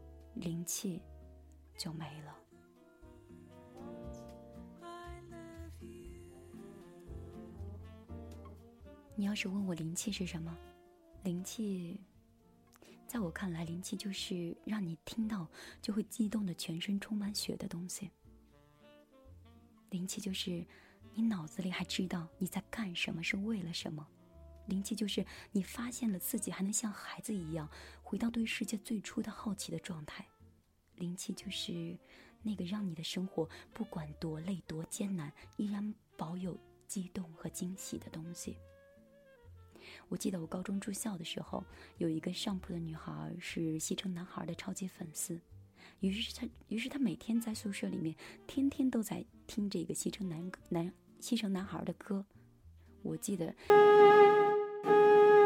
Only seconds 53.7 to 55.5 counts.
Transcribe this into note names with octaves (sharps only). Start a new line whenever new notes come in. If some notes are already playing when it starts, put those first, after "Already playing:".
Already playing: G#4
G#4